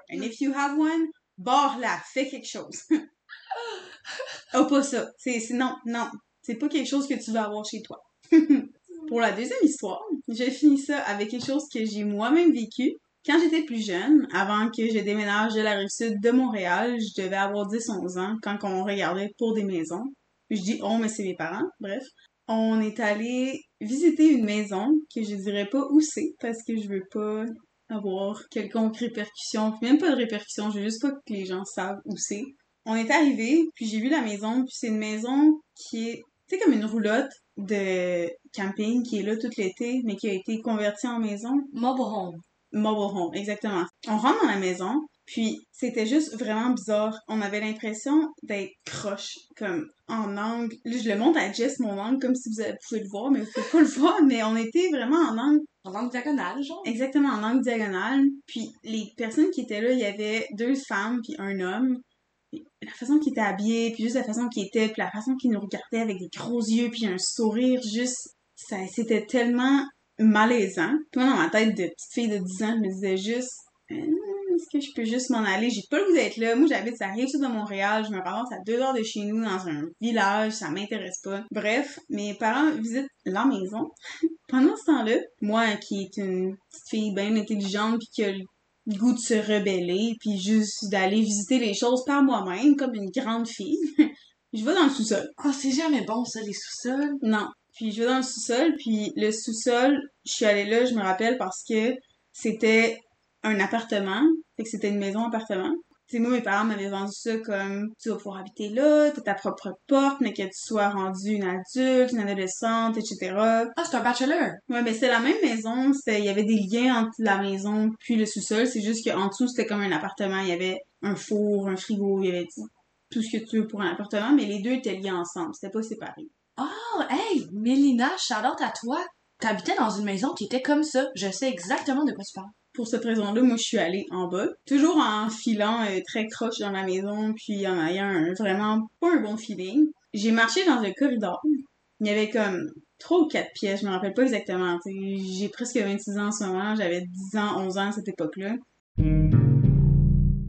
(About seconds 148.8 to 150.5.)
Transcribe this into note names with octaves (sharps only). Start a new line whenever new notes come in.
F#1 G2 D#3
A#2 C#3 A#3
D#1 C#3 E3 G3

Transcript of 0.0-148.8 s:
And if you have one, barre-la, fais quelque chose. oh, pas ça. C'est, c'est, non, non. C'est pas quelque chose que tu vas avoir chez toi. Pour la deuxième histoire, j'ai fini ça avec quelque chose que j'ai moi-même vécu. Quand j'étais plus jeune, avant que je déménage de la rive sud de Montréal, je devais avoir 10-11 ans quand on regardait pour des maisons. Je dis on, mais c'est mes parents, bref. On est allé visiter une maison que je dirais pas où c'est parce que je veux pas avoir quelconque répercussion, même pas de répercussion, je veux juste pas que les gens savent où c'est. On est arrivé, puis j'ai vu la maison, puis c'est une maison qui est, tu sais, comme une roulotte de camping qui est là tout l'été, mais qui a été convertie en maison. Mobile home. Mobile home, exactement. On rentre dans la maison, puis c'était juste vraiment bizarre. On avait l'impression d'être croche, comme en angle. Là, je le montre à Jess, mon angle, comme si vous pouvez le voir, mais vous pouvez pas le voir, mais on était vraiment en angle En angle diagonale, genre. Exactement, en angle diagonal. Puis les personnes qui étaient là, il y avait deux femmes puis un homme. Puis la façon qu'ils étaient habillés, puis juste la façon qu'ils étaient, puis la façon qu'ils nous regardaient avec des gros yeux, puis un sourire, juste, ça, c'était tellement malaisant. Toi, dans ma tête de petite fille de 10 ans, je me disais juste, Euh, est-ce que je peux juste m'en aller? J'ai pas le goût d'être là. Moi, j'habite à rive sud de Montréal. Je me ramasse à deux heures de chez nous dans un village. Ça m'intéresse pas. Bref, mes parents visitent la maison. Pendant ce temps-là, moi, qui est une petite fille bien intelligente puis qui a le goût de se rebeller puis juste d'aller visiter les choses par moi-même comme une grande fille, je vais dans le sous-sol. Ah, c'est jamais bon, ça, les sous-sols? Non. Puis je vais dans le sous-sol, puis le sous-sol, je suis allée là, je me rappelle, parce que c'était un appartement. Fait que c'était une maison-appartement. Tu sais, moi, mes parents m'avaient vendu ça comme, tu vas pouvoir habiter là, t'as ta propre porte, mais que tu sois rendue une adulte, une adolescente, etc. Ah, c'est un bachelor. Ouais, mais c'est la même maison, il y avait des liens entre la maison puis le sous-sol, c'est juste qu'en dessous, c'était comme un appartement, il y avait un four, un frigo, il y avait tout ce que tu veux pour un appartement, mais les deux étaient liés ensemble, c'était pas séparé. Oh, hey, Mélina, shout-out à toi. T'habitais dans une maison qui était comme ça. Je sais exactement de quoi tu parles. Pour cette raison-là, moi, je suis allée en bas, toujours en filant euh, très croche dans la maison, puis en ayant vraiment pas un bon feeling. J'ai marché dans un corridor. Il y avait comme trois ou quatre pièces, je me rappelle pas exactement. J'ai presque 26 ans en ce moment, j'avais 10 ans, 11 ans à cette époque-là.